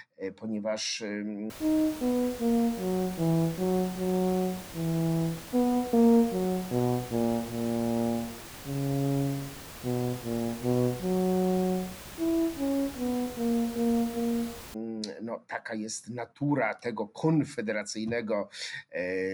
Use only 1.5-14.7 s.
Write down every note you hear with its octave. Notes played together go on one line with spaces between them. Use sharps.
D#4
B3
A#3
F#3
E3
F#3
F#3
E3
B3
A#3
F#3
B2
A#2
A#2
C#3
B2
A#2
B2
F#3
E4
C#4
B3
A#3
A#3
A#3